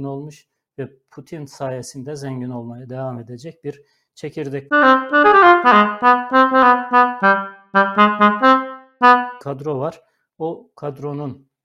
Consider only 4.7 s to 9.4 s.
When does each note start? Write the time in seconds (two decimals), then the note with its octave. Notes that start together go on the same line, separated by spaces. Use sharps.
4.72 D4
4.83 C4
5.13 D4
5.24 G#4
5.33 G4
5.43 F4
5.65 B3
5.73 G#3
6.03 B3
6.33 C4
6.53 C4
6.63 B3
6.93 B3
7.23 G3
7.75 G3
7.98 G#3
8.20 G#3
8.43 C4
9.03 B3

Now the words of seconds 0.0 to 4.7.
olmuş ve Putin sayesinde zengin olmaya devam edecek bir çekirdek